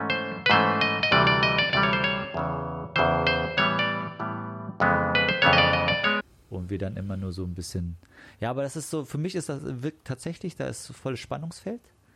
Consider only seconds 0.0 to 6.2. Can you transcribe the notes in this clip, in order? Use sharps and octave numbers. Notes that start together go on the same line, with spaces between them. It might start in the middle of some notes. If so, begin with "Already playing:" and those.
Already playing: G#2 E3 A3 C#4
C5
B4
G#2 E3 A3 C#4 C5
D#5
D#5
D2 C3 E3 G3 D5
D5
D#5
D5
D2 C3 E3 G3 D5
C#5
C5
C#5
E2 C#3 E3
E2 C#3 E3 C5
C5
A2 E3 G3 B3 C#5
D5
A2 E3 G3 B3
F2 C#3 E3 G#3 B3
B4
C5
F2 C#3 E3 G#3 B3 C#5
D#5
D5
D#5
D5
G#3 B3 C#5